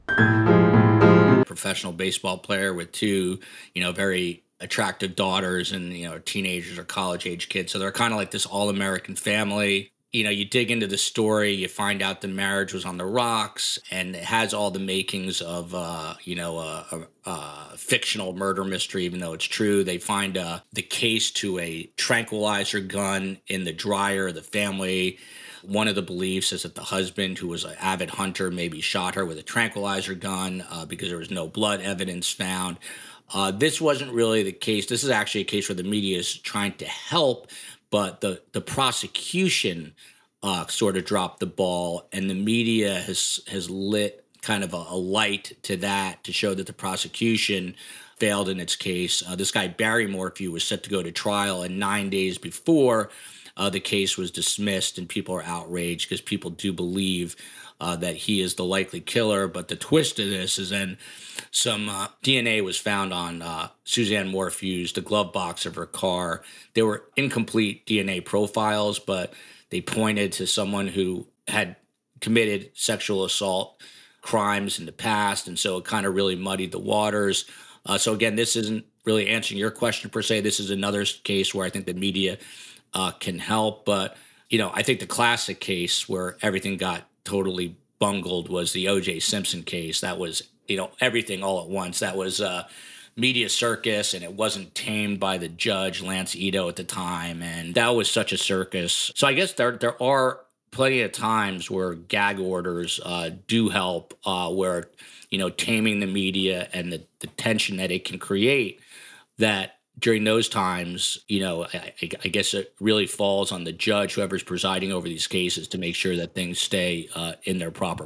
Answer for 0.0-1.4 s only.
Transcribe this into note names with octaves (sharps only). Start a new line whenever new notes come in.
G6
A2 G#6
F3 G#3
A2
F3 G#3
C3